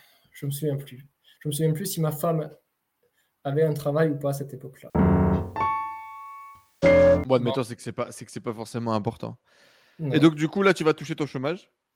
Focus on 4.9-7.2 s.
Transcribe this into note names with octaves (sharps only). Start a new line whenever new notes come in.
D#1 F#2
A5 C#6
F1 D4 C#5 C7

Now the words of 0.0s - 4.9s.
je me souviens plus. Je me souviens plus si ma femme avait un travail ou pas à cette époque-là.